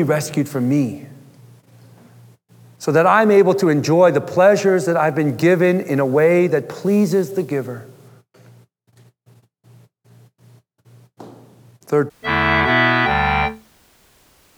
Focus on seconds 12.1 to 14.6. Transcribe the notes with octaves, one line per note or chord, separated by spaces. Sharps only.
E2 D3 A3 E4 E5
B2 B3 E4 E5
D2 D3 G3 G5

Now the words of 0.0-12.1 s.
rescued from me so that I'm able to enjoy the pleasures that I've been given in a way that pleases the giver. Third